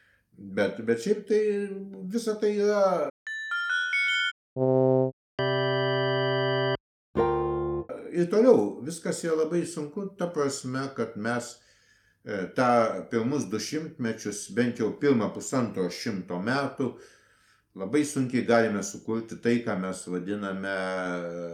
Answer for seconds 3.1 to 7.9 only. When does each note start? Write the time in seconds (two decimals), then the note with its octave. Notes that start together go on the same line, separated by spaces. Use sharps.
3.27 A6
3.51 F6
3.70 F#6
3.93 C#7
4.08 G7
4.57 C3
5.39 C3 G4 D5 E5 B5 G6
7.15 D2 F4 A#4 G5